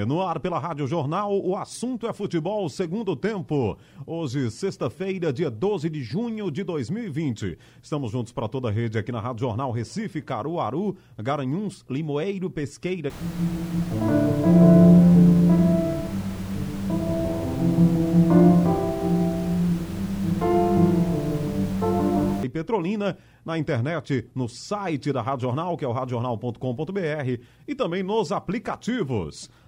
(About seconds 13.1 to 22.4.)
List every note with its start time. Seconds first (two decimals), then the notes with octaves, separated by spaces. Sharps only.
13.20 E3
13.38 E3
13.56 E3
13.73 E3
13.91 A2
14.01 E4
14.08 D3 D4
14.26 D3
14.44 F2 E4
14.61 D3
14.79 F2
14.96 F2
15.14 D3
15.32 F2
15.49 G2 E4
15.67 D3
15.85 D3
16.02 G2
16.19 G2
16.37 G2
16.55 D3
16.72 G2
16.90 E2 E4
17.07 E2
17.25 E2
17.43 C3
17.60 E3
17.78 E3
17.95 E3
18.13 E3
18.30 F2 D4 F4
18.48 E3
18.65 E3 E4 G4
18.83 E3
19.00 F2 E4 G4
19.19 E3
19.36 F2
19.54 F2
19.71 E3
19.88 G2
20.06 G2
20.24 E3
20.41 G2 F4 A4
20.59 G2
20.76 E3
20.94 E3
21.12 D3
21.29 D3
21.47 G2
21.64 G2
21.81 G2 F4 A4
21.99 G2 D4 F4
22.16 D3 D4 F4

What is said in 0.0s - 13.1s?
No ar pela Rádio Jornal, o assunto é futebol segundo tempo. Hoje, sexta-feira, dia 12 de junho de 2020. Estamos juntos para toda a rede aqui na Rádio Jornal Recife, Caruaru, Garanhuns, Limoeiro, Pesqueira